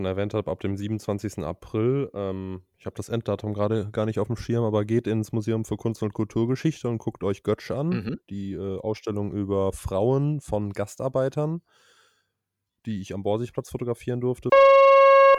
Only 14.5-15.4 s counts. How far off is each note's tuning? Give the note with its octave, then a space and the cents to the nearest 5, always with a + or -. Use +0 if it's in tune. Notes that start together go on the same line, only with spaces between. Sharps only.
C#5 -25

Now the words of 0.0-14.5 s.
erwähnt habe, ab dem 27. April, ähm, ich habe das Enddatum gerade gar nicht auf dem Schirm, aber geht ins Museum für Kunst und Kulturgeschichte und guckt euch Götsch an, Mhm. die äh, Ausstellung über Frauen von Gastarbeitern, die ich am Borsigplatz fotografieren durfte,